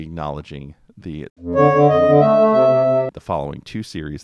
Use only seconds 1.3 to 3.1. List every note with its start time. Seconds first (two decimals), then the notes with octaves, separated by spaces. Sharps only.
1.39 F2
1.55 D3 C#5
1.71 D3
1.89 F2 D#5
2.04 D3
2.20 A3 E5
2.37 A3
2.52 C3 E5
2.69 C3
2.86 C3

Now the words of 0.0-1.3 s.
acknowledging the